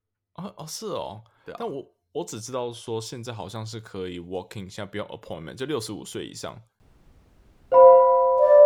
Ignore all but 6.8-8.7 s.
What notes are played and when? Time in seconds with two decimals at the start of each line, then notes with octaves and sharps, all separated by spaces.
7.72 C5 F5 B5
8.39 D5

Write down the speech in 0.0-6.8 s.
哦哦，是哦。对啊。但我我只知道说现在好像是可以 walking，现在不用 appointment，就六十五岁以上